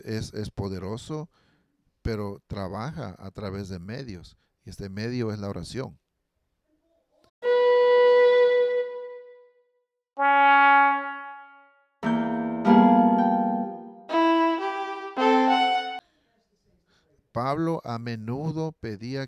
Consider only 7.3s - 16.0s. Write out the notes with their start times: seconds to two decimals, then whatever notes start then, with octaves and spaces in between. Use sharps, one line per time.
7.44 B4
10.19 C#4
12.03 E2 A#3 G6
12.65 F3 G3 A#3 B3 G#4
13.18 G5
14.09 E4
14.60 G4
15.16 C4 A4
15.50 F#5